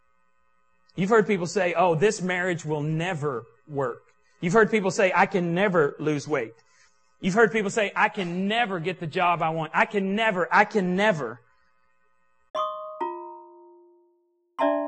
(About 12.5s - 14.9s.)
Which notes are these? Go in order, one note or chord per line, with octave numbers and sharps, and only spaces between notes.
D#5 C6 C#6 D#6
F4 A#5
D4 D5 E5 A5 A#5 C6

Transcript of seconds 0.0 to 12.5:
You've heard people say, oh, this marriage will never work. You've heard people say, I can never lose weight. You've heard people say, I can never get the job I want. I can never, I can never.